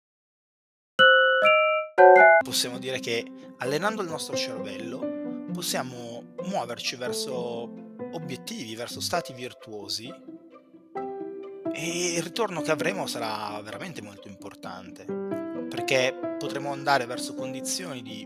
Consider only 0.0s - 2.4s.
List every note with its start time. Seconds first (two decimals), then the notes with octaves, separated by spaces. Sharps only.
0.99 C5 E6 F#6 F#7
1.42 D#5 E6 D7 F7
1.98 F#4 C5 C#5 F#5 A5 G6
2.16 E5 G#5 F#6 C7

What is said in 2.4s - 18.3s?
possiamo dire che allenando il nostro cervello possiamo muoverci verso obiettivi, verso stati virtuosi e il ritorno che avremo sarà veramente molto importante perché potremo andare verso condizioni di